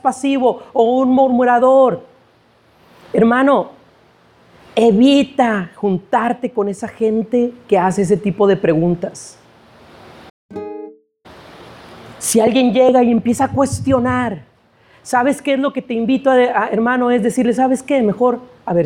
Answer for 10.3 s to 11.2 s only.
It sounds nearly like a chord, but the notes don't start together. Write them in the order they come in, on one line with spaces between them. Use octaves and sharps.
A3 D#4 G#4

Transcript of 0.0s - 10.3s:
pasivo o un murmurador. Hermano, evita juntarte con esa gente que hace ese tipo de preguntas.